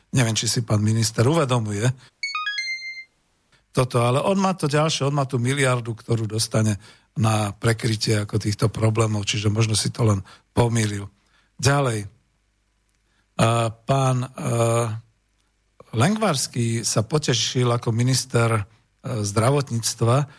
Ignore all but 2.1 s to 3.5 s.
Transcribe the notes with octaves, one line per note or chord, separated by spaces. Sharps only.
C#7
D#6
G#6
C7